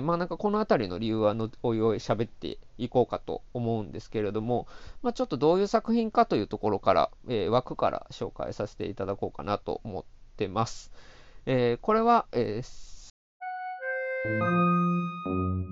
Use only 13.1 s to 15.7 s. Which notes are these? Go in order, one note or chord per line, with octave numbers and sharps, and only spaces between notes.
F#5
C5
A2
F3 D#6
F#2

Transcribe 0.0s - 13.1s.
まあなんかこの辺りの理由はのおいおい喋っていこうかと思うんですけれども、まあちょっとどういう作品かというところから、えー、枠から紹介させていただこうかなと思ってます。えー、これは、えー、